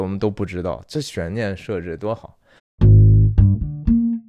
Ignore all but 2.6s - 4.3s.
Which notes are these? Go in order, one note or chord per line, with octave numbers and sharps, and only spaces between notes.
G#1
G2
D3
A#3